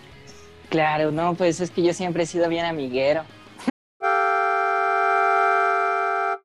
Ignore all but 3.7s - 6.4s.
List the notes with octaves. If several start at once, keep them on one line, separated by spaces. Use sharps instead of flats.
G4 A4 F5 G5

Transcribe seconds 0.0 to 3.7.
Claro, no, pues es que yo siempre he sido bien amiguero.